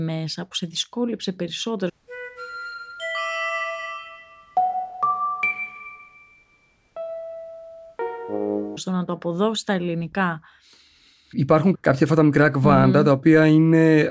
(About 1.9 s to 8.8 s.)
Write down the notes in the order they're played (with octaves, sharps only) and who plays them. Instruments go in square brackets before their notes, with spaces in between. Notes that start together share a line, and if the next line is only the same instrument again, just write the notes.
[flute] B4
F6
[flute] E5 [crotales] G7
[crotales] D6 E6 D#7
[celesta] F#5
D6
D7
[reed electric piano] E5
F#4 A#4
[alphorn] G#2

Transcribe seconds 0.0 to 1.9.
μέσα που σε δυσκόλεψε περισσότερο